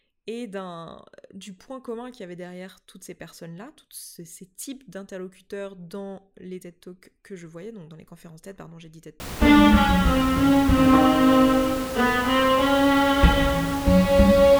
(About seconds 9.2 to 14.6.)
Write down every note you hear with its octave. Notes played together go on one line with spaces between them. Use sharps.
A#3 D4
G#3
G3 C#4
F#3
E3 C4
D#3 C#4
E3 C4
D#3
D3
D#3
B3
C4
C#4
E3
F#3 C#4
G3